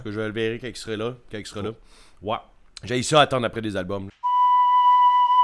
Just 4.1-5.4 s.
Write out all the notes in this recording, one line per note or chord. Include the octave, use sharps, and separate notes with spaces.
B5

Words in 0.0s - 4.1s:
que je vais le verrer quand il sera là. Quand il sera là. Ouais. J'ai ça à attendre après des albums.